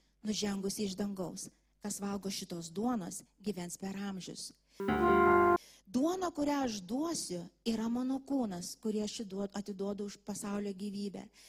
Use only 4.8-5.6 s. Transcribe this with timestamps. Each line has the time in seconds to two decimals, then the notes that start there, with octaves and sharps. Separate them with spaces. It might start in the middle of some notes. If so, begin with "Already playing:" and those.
Already playing: G3
4.88 D2
4.98 F4
5.08 G3
5.27 G1